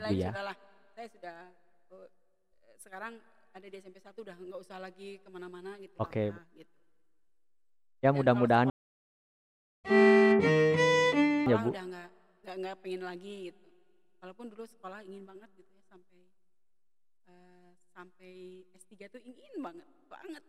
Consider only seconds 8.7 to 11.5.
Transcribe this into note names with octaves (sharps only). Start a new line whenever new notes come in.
A3 G4
D#3 A#4
B4
D4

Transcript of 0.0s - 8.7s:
-lain ibu ya. Sudahlah. Saya sudah oh, sekarang ada di SMP satu udah nggak usah lagi ke mana-mana gitu. Oke. Okay. gitu ya mudah-mudahan